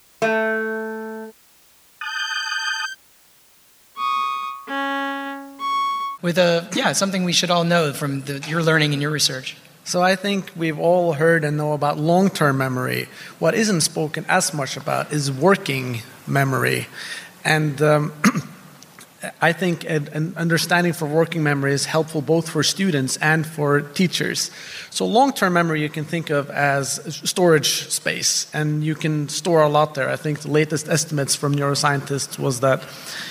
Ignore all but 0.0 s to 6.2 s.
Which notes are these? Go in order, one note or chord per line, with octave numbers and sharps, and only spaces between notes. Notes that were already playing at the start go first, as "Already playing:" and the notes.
A3
A5 D#6 F#6 G6
C#6 D#6
C#4
C#6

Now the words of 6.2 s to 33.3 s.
with a yeah something we should all know from the, your learning and your research? So I think we've all heard and know about long-term memory. What isn't spoken as much about is working memory, and um, I think an understanding for working memory is helpful both for students and for teachers. So, long term memory you can think of as storage space, and you can store a lot there. I think the latest estimates from neuroscientists was that